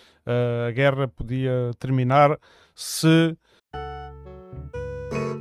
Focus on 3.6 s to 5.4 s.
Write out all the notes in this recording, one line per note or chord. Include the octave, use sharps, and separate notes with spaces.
C#2 A4 F#5
F#3
D2 C3
C#2 G2 B4
F#2 C#3 A3 D#7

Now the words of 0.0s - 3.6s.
uh, a guerra podia terminar se